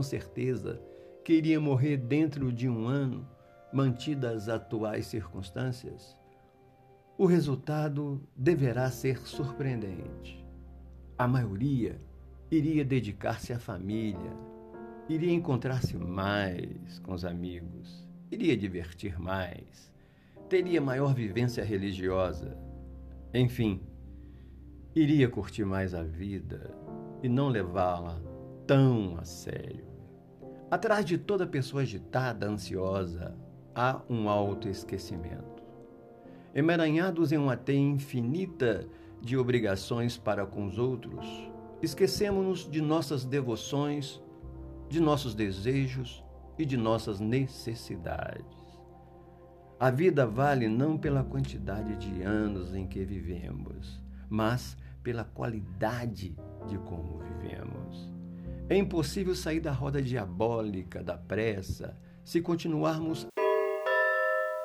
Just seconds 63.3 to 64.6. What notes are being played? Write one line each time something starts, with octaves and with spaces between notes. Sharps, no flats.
G4 A4 D#5 B5
C5 D#5 B5 E6 A6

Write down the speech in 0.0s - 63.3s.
certeza que iria morrer dentro de um ano, mantidas as atuais circunstâncias? O resultado deverá ser surpreendente. A maioria iria dedicar-se à família, iria encontrar-se mais com os amigos, iria divertir mais, teria maior vivência religiosa. Enfim, iria curtir mais a vida, e não levá-la tão a sério. Atrás de toda pessoa agitada, ansiosa, há um autoesquecimento. Emaranhados em uma teia infinita de obrigações para com os outros, esquecemos-nos de nossas devoções, de nossos desejos e de nossas necessidades. A vida vale não pela quantidade de anos em que vivemos, mas pela qualidade de como vivemos. É impossível sair da roda diabólica da pressa se continuarmos